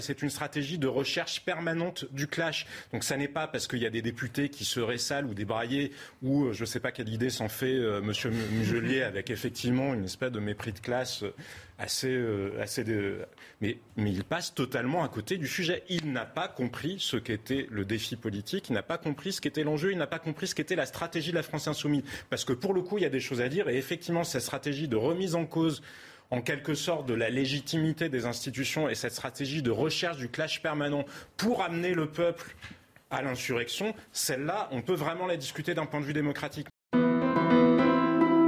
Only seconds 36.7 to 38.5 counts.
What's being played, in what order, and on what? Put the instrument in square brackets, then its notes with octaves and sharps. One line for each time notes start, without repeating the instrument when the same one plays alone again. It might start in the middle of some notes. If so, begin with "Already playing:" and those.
[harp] E3 [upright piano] B3
[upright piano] C4
[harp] E3
[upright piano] B3
[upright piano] C4 [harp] E4
[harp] E4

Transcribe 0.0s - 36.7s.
Et c'est une stratégie de recherche permanente du clash. Donc ça n'est pas parce qu'il y a des députés qui seraient sales ou débraillés, ou euh, je ne sais pas quelle idée s'en fait euh, M. Muselier avec effectivement une espèce de mépris de classe assez, euh, assez de... mais, mais il passe totalement à côté du sujet. Il n'a pas compris ce qu'était le défi politique, il n'a pas compris ce qu'était l'enjeu, il n'a pas compris ce qu'était la stratégie de la France insoumise. Parce que pour le coup, il y a des choses à dire et effectivement, cette stratégie de remise en cause en quelque sorte de la légitimité des institutions et cette stratégie de recherche du clash permanent pour amener le peuple à l'insurrection, celle-là, on peut vraiment la discuter d'un point de vue démocratique.